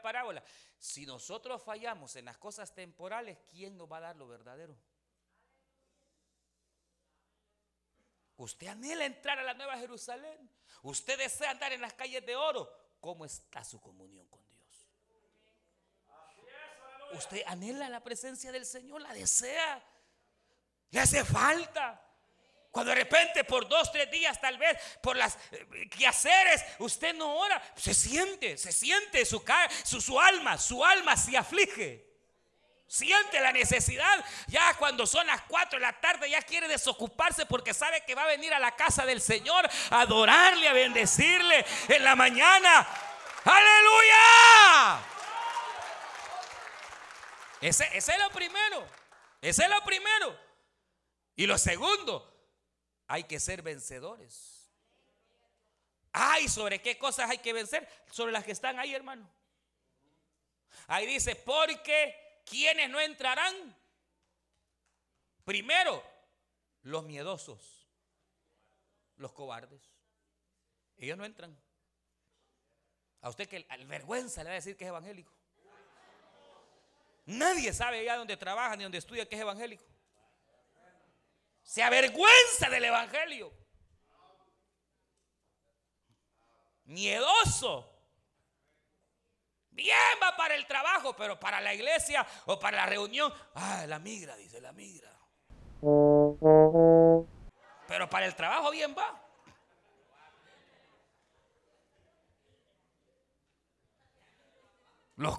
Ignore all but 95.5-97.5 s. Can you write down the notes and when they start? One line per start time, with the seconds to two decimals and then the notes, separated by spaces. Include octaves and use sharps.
95.85 D3
96.44 D#3
96.73 E3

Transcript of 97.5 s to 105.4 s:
Pero para el trabajo bien va. Los